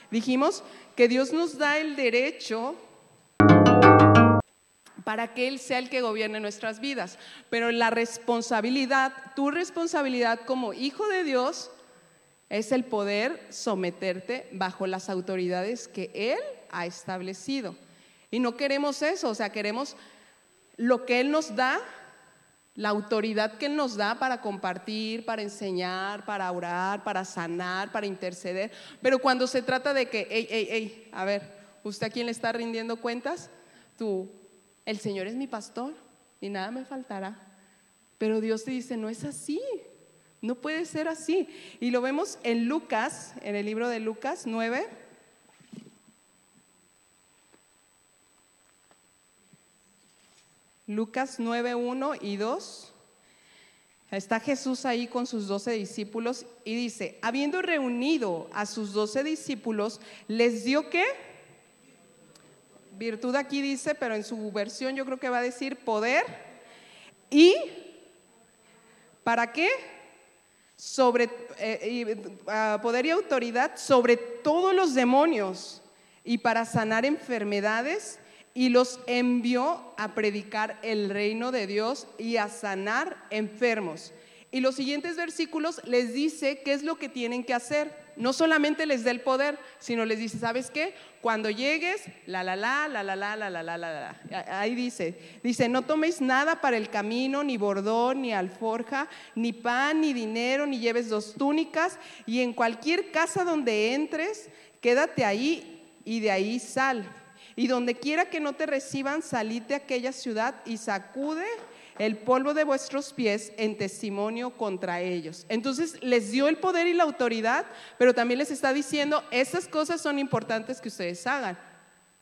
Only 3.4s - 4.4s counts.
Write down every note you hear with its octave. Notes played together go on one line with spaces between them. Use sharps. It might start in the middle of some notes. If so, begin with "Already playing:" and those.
Already playing: G#2 G#3 D4 F#4 G#4
F3
B3
G#2 G4 A4
G#2
A#3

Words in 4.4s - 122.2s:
para que Él sea el que gobierne nuestras vidas, pero la responsabilidad, tu responsabilidad como hijo de Dios, es el poder someterte bajo las autoridades que Él ha establecido. Y no queremos eso, o sea, queremos lo que Él nos da, la autoridad que Él nos da para compartir, para enseñar, para orar, para sanar, para interceder. Pero cuando se trata de que, hey, hey, hey, a ver, ¿usted a quién le está rindiendo cuentas? Tú, el Señor es mi pastor y nada me faltará. Pero Dios te dice, no es así, no puede ser así. Y lo vemos en Lucas, en el libro de Lucas 9. Lucas 9, 1 y 2. Está Jesús ahí con sus doce discípulos y dice, habiendo reunido a sus doce discípulos, les dio qué? Virtud aquí dice, pero en su versión yo creo que va a decir poder. ¿Y para qué? Sobre eh, ah, poder y autoridad sobre todos los demonios y para sanar enfermedades y los envió a predicar el reino de Dios y a sanar enfermos. Y los siguientes versículos les dice qué es lo que tienen que hacer. No solamente les da el poder, sino les dice, ¿sabes qué? Cuando llegues, la la la, la la la, la la la, la. Ahí dice, dice, no toméis nada para el camino, ni bordón, ni alforja, ni pan, ni dinero, ni lleves dos túnicas, y en cualquier casa donde entres, quédate ahí y de ahí sal. Y donde quiera que no te reciban, salid de aquella ciudad y sacude el polvo de vuestros pies en testimonio contra ellos. Entonces les dio el poder y la autoridad, pero también les está diciendo, esas cosas son importantes que ustedes hagan.